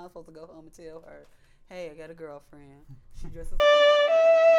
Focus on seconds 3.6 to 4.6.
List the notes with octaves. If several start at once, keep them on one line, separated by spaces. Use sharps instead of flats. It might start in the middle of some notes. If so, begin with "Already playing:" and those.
Already playing: D5
E5